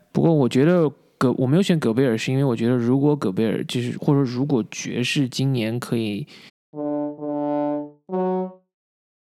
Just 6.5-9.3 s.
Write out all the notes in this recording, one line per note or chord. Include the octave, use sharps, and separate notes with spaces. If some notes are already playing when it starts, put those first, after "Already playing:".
D3
D3
F#3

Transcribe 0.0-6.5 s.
不过我觉得戈我没有选戈贝尔，是因为我觉得如果戈贝尔就是或者说如果爵士今年可以